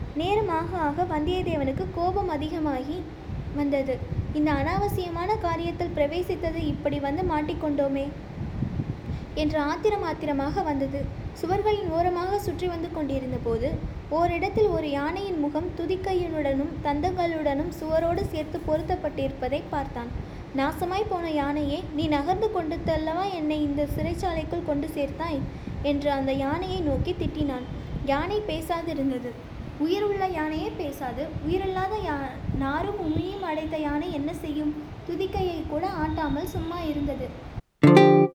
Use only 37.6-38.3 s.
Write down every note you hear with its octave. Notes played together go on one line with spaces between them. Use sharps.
D3 F3
G4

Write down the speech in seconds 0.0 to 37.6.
நேரமாக ஆக வந்தியத்தேவனுக்கு கோபம் அதிகமாகி வந்தது. இந்த அனாவசியமான காரியத்தில் பிரவேசித்தது இப்படி வந்து மாட்டிக்கொண்டோமே. என்று ஆத்திரம் ஆத்திரமாக வந்தது. சுவர்களின் ஓரமாக சுற்றி வந்து கொண்டிருந்த போது ஓரிடத்தில் ஒரு யானையின் முகம் துதிக்கையினுடனும் தந்தங்களுடனும் சுவரோடு சேர்த்து பொருத்தப்பட்டிருப்பதை பார்த்தான். நாசமாய் போன யானையே நீ நகர்ந்து கொண்டு தல்லவா என்னை இந்த சிறைச்சாலைக்குள் கொண்டு சேர்த்தாய்? என்று அந்த யானையை நோக்கி திட்டினான். யானை பேசாதிருந்தது. உயிர் உள்ள யானையே பேசாது. உயிரில்லாத யா நாரும் உமியும் அடைத்த யானை என்ன செய்யும்? துதிக்கையை கூட ஆட்டாமல் சும்மா இருந்தது.